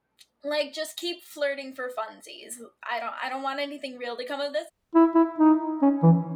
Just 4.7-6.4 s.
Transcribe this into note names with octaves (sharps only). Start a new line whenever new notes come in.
E4
E4
D#4
C#4
E3